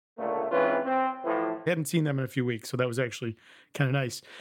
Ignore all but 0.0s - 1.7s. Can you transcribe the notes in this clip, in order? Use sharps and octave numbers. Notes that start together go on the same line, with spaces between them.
C#2 A#2 D3 A3
G#2 E3 C4 C#4 F4 B4
C4
A2 E3 F3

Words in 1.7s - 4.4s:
I hadn't seen them in a few weeks, so that was actually kind of nice.